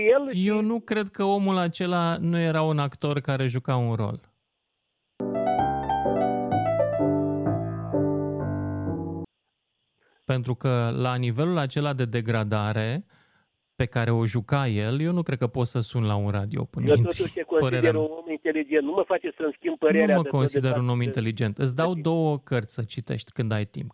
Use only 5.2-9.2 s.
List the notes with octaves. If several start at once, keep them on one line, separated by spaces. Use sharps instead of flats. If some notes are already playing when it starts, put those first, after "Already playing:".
Already playing: B2 G3 B3 D4
E5
F#5
C#2 G5
A5
G5
B2 G3 B3 D4
E5
F#5
A1 F#5
E5
D5
E5
G2 D3 G3 D4
A1
G2 D3 G3 D4
G1
F#2 E3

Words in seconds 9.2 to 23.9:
Pentru că la nivelul acela de degradare, pe care o juca el, eu nu cred că pot să sun la un radio până Eu intri. totuși te Părerea consider mea. un om inteligent. Nu mă face să-mi schimb părerea. Nu mă de- consider de- un om inteligent. Îți dau două cărți să citești când ai timp.